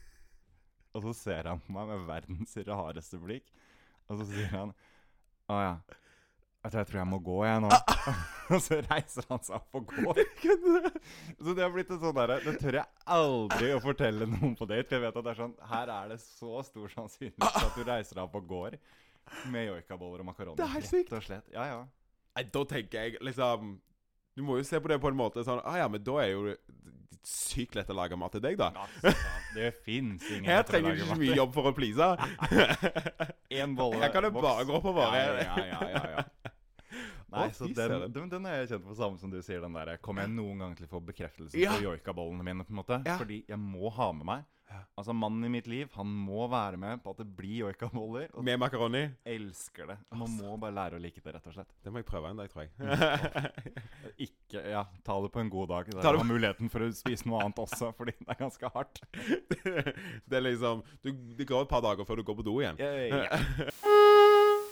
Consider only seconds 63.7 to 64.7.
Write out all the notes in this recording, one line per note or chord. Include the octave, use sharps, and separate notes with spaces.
G#4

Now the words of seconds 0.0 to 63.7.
og så ser han på meg med verdens rareste blikk, og så sier han Å ja. Du, Jeg tror jeg må gå, jeg nå. og så reiser han seg opp og går. Så det har blitt en sånn derre Det tør jeg aldri å fortelle noen på date. For jeg vet at det er sånn Her er det så stor sannsynlighet for at du reiser deg opp og går med joikaboller og makaroni. Det er helt sykt. Rett og slett. Ja, ja. Nei, da tenker jeg liksom Du må jo se på det på en måte sånn ah, ja, men da er jo sykt lett å lage mat til deg, da. Det fins ingen Her trenger du ikke mye jobb for å please. En bolle Her kan du bare gå oppover. Ja, ja, ja, ja, ja. Nei, så den, den, den er jeg kjent på samme som du sier. Den der, Kommer jeg noen gang til å få bekreftelse på joikabollene mine? på en måte. Fordi jeg må ha med meg Ja. Altså Mannen i mitt liv Han må være med på at det blir joikaboller. Med makaroni. elsker det. Man må bare lære å like det, rett og slett. Det må jeg prøve en dag, tror jeg. Ikke Ja, ta det på en god dag. Ta det har muligheten for å spise noe annet også, fordi det er ganske hardt. det er liksom du, Det går et par dager før du går på do igjen. Ja,